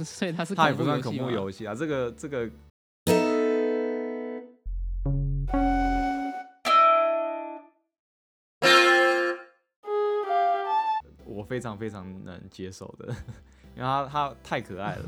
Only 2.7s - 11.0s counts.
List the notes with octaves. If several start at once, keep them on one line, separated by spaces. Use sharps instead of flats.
B3 D#4 A4 E5
F1
C#3
C#4 F#5
D4 E4 D#5
A#3 C4 F4
G#4
G4 F5
A5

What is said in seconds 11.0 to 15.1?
我非常非常能接受的，因为它它太可爱了。